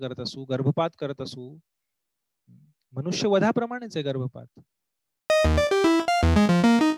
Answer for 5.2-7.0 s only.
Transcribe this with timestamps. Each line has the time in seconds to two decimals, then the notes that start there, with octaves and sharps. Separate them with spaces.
5.30 D#5
5.45 D#2
5.58 D5
5.71 G4
5.84 E4
6.08 F5
6.23 E2
6.36 G#3
6.49 F3
6.64 A#3
6.81 D#4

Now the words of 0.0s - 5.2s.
करत असू गर्भपात करत असू मनुष्य वधाप्रमाणेच आहे गर्भपात.